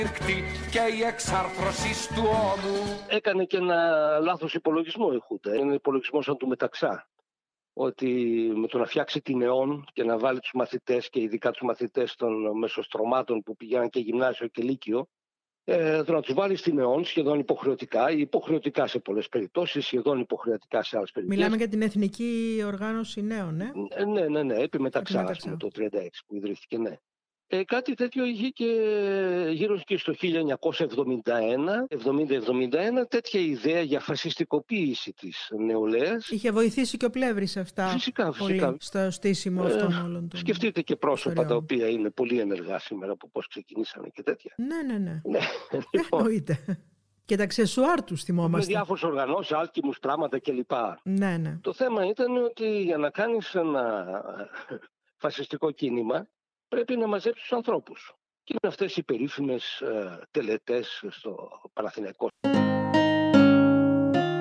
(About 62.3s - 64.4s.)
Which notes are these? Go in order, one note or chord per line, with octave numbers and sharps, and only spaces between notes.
C#4
G#2 D#3 C4
D#4
G#2 C#4
D#3
D#3 F4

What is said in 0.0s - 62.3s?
ρκτή και η εξάρθρωση του ώμου. Έκανε και ένα λάθος υπολογισμό η Χούτα. Ένα υπολογισμό σαν του μεταξά ότι με το να φτιάξει την ΕΟΝ και να βάλει τους μαθητές και ειδικά τους μαθητές των μεσοστρωμάτων που πηγαίναν και γυμνάσιο και λύκειο ε, το να τους βάλεις στην ΕΟΝ σχεδόν υποχρεωτικά ή υποχρεωτικά σε πολλές περιπτώσεις, σχεδόν υποχρεωτικά σε άλλες περιπτώσεις. Μιλάμε για την Εθνική Οργάνωση Νέων, ναι. Ε, ναι, ναι, ναι, επί μεταξά, το 36 που ιδρύθηκε, ναι. Ε, κάτι τέτοιο είχε και γύρω και στο 1971, 70-71, τέτοια ιδέα για φασιστικοποίηση της νεολαίας. Είχε βοηθήσει και ο Πλεύρης αυτά φυσικά, φυσικά. Πολύ στο στήσιμο ε, αυτών όλων των Σκεφτείτε και πρόσωπα τα οποία είναι πολύ ενεργά σήμερα από πώς ξεκινήσανε και τέτοια. Ναι, ναι, ναι. ναι λοιπόν. Εννοείται. Και τα ξεσουάρ τους θυμόμαστε. Με διάφορες οργανώσεις, άλκημου πράγματα κλπ. Ναι, ναι. Το θέμα ήταν ότι για να κάνεις ένα φασιστικό κίνημα πρέπει να μαζέψει τους ανθρώπους. Και είναι αυτές οι περίφημες ε, τελετές στο Παναθηναϊκό